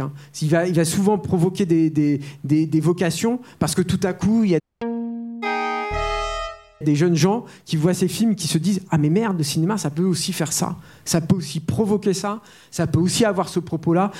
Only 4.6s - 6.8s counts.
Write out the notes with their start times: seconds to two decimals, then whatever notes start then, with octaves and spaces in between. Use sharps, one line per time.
4.81 A#3
5.43 D#4 G#4 G5
5.91 D#1 D#5 E5